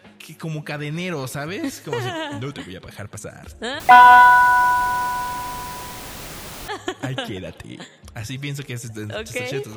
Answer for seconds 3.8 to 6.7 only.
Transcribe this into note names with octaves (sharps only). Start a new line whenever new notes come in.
F#5 B5 F#6